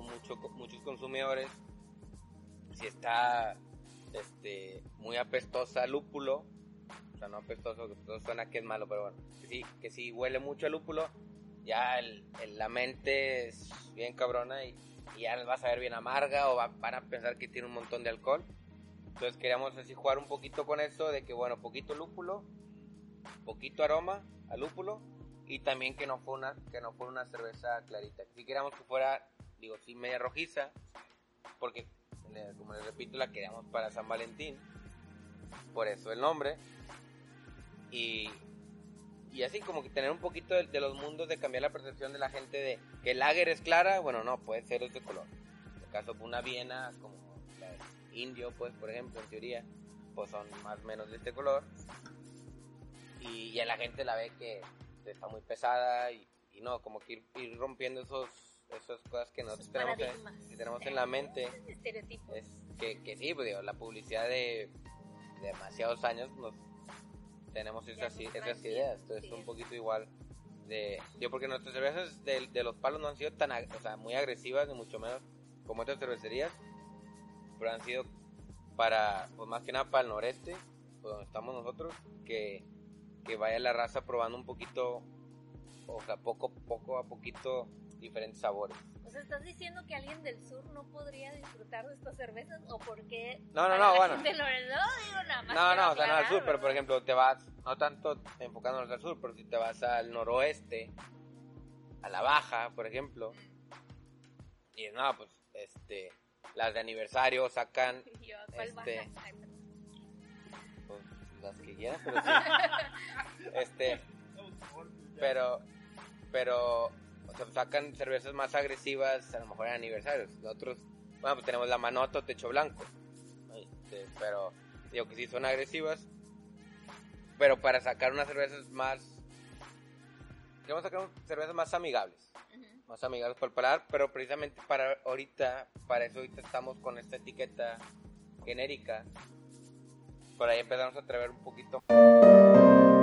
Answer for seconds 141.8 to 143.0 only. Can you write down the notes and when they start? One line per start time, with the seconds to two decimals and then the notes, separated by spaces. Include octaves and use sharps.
141.89 A#3 D5
142.22 G3 D#5
142.54 C3 C5